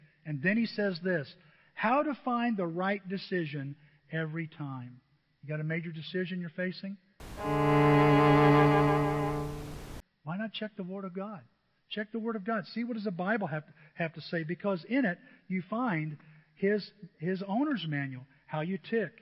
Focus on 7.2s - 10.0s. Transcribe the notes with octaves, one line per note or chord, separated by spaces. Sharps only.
D3 G#3